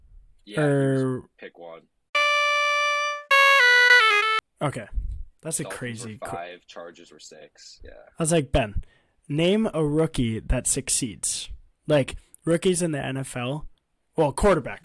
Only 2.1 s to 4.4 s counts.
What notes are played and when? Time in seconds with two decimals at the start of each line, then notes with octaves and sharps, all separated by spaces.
2.15 D5
3.31 C#5
3.60 B4
3.90 B4
4.00 A4
4.11 G#4
4.22 A4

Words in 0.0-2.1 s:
Yeah, Or- pick one.